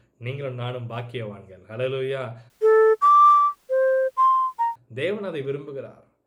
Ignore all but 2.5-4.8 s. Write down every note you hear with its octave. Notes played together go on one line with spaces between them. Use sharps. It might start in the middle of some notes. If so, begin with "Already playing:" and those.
A4
D6
C5
C6
A#5